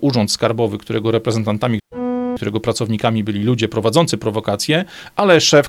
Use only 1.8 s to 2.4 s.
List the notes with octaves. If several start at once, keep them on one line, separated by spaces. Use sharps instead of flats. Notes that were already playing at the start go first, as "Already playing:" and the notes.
B3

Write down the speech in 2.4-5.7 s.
którego pracownikami byli ludzie prowadzący prowokacje, ale szef